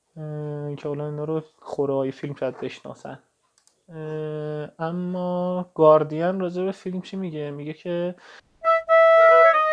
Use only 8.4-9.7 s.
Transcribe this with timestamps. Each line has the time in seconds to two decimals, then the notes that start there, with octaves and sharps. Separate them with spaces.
8.64 E5
8.88 E5
9.19 A#4
9.30 B4
9.42 C#5
9.53 D#5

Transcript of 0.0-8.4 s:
که حالا اینا رو خوره فیلم شاید بشناسن. اما گاردین راجع به فیلم چی میگه؟ میگه که